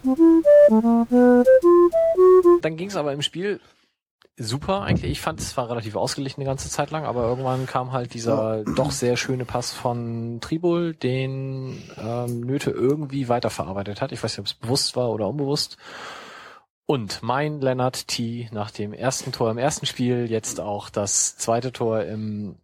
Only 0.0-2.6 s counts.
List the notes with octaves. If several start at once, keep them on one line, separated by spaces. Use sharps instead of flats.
C4
E4
D5
A3
A#3
B3
C5
F4
E5
F#4
F4